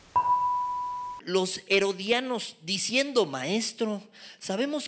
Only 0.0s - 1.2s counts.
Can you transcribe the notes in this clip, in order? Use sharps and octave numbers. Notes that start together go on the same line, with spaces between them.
B5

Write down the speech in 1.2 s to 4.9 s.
los herodianos, diciendo, Maestro, sabemos